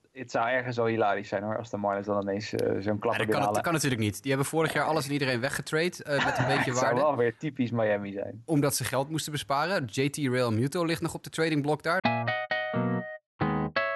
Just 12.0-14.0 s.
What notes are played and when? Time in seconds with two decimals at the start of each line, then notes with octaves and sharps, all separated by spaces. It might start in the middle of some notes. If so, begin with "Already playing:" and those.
12.05 A#2 A#3 E5 G#5
12.28 D#5 F#5
12.51 D#5 F#5
12.74 B2 F#3 A#3
13.41 D#2 D#3 G#3 B3
13.76 C#5 E5